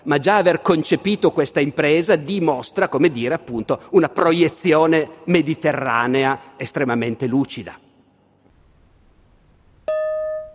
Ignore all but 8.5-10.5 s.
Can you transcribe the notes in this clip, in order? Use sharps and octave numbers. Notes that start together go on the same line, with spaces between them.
D#5